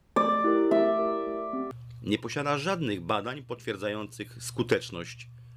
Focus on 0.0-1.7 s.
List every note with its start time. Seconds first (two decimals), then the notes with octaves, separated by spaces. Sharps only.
0.16 A3 D5
0.44 E4 G4 A#4
0.71 A3 E5
0.99 E4 G4 A#4
1.26 A3
1.53 C4 G4